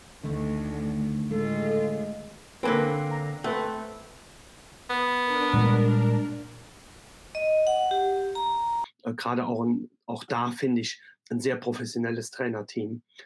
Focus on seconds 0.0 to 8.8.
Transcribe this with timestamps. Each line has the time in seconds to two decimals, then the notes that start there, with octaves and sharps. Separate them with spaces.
0.23 D2 D3 D#3 A3
1.31 A2 G#3 F4 A4
2.63 D3 A#3 C4 A4 B4 G#5
3.11 A#5
3.44 A3 C4 B4 F#5
4.90 B3
5.24 D4 A#4
5.53 A#2 G3 G#3
7.35 D#5
7.67 F#5
7.91 G4
8.35 A#5